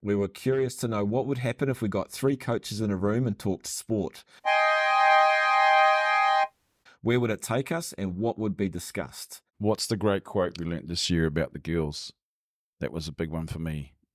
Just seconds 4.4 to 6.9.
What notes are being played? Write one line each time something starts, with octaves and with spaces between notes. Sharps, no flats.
D#5 G5 G#5 C6